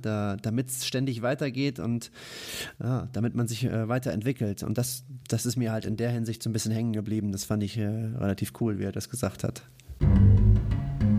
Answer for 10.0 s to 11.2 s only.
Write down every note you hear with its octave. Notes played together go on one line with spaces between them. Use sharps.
C#2 G2
D1 G1
G#1
C#3
C#3
G#2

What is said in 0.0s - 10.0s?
Da, damit es ständig weitergeht und ja, damit man sich äh, weiterentwickelt. Und das, das ist mir halt in der Hinsicht so ein bisschen hängen geblieben. Das fand ich äh, relativ cool, wie er das gesagt hat.